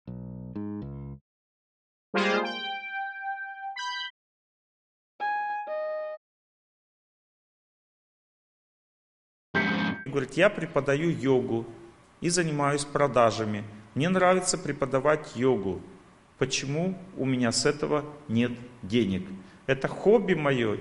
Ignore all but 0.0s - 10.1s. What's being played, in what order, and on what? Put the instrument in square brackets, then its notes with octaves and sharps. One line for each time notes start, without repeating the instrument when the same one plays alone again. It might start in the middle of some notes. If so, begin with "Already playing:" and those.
[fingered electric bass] B1
G#2
C#2
[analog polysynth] G3 G#3 A#3 F4 G#4 C5
G5
B5 G6
[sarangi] G#5
D#5
[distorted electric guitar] F2 G#2 [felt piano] G6 B6 C#7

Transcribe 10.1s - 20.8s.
и говорит, я преподаю йогу и занимаюсь продажами. Мне нравится преподавать йогу. Почему у меня с этого нет денег? Это хобби мое